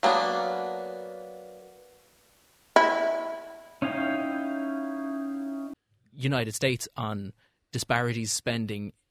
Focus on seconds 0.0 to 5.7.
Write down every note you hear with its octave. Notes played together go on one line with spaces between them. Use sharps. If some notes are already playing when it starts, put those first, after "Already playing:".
F#3 A#3 B3 D4
E4
C#4 D#4 E4 F5 G5